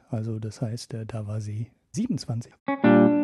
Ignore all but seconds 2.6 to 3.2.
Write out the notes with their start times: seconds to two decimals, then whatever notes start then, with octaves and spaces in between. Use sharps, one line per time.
2.68 C#4
2.84 A#2 G3 D4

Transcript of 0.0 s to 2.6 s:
Also das heißt, äh, da war sie 27.